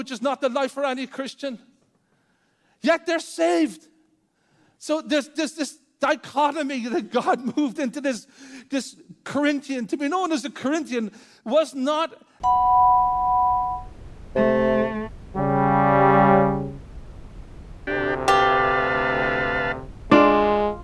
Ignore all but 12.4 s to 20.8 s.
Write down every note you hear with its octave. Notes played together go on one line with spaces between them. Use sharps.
F#5 B5
C3 A3
C#3 G3
D2 C3 D4 G4
G4 B4 F5 A5
G#3 D4 F4 D5